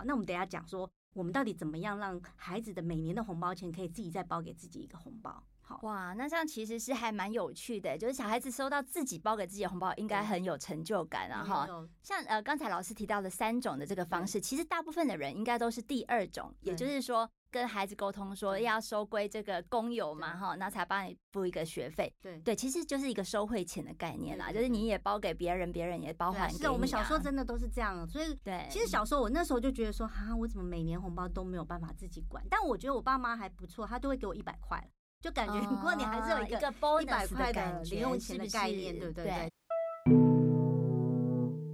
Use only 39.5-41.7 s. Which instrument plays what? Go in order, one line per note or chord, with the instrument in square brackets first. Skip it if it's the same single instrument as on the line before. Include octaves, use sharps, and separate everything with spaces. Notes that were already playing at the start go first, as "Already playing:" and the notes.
[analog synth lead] E5
[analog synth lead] B2 [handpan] D#3 A4 [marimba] B3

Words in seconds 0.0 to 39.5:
那我们等一下讲说，我们到底怎么样让孩子的每年的红包钱可以自己再包给自己一个红包？好哇，那这样其实是还蛮有趣的，就是小孩子收到自己包给自己的红包，应该很有成就感啊！哈，像呃刚才老师提到的三种的这个方式，其实大部分的人应该都是第二种，也就是说。跟孩子沟通说要收归这个公有嘛，哈，那才帮你付一个学费。对对，其实就是一个收汇钱的概念啦，就是你也包给别人，别人也包还给你。是，我们小时候真的都是这样，所以对，其实小时候我那时候就觉得说，哈，我怎么每年红包都没有办法自己管？但我觉得我爸妈还不错，他都会给我一百块，就感觉你过年还是有一个一百块的零用钱的概念，对不对？对。